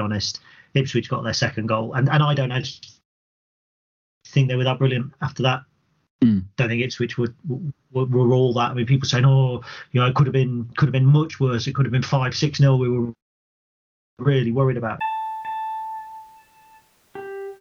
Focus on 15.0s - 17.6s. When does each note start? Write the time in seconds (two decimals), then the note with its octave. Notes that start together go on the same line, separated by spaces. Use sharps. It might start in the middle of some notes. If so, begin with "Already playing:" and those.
15.01 A5
15.45 A5
17.15 G4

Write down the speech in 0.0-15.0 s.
honest, Ipswich got their second goal, and, and I don't actually think they were that brilliant after that Mm. don't think Ipswich were, were were all that. I mean, people saying, "Oh, you know, it could have been could have been much worse. It could have been five six nil." We were really worried about